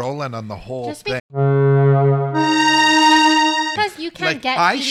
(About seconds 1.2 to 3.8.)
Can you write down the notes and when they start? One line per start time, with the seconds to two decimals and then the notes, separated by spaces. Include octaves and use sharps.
1.33 C#3
2.33 D#4 A#5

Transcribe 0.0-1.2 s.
rolling on the whole Just thing.